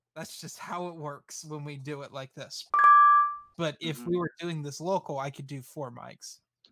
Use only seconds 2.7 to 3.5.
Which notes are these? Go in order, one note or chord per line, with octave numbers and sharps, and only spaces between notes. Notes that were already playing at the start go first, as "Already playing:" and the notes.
D6
G#6
D6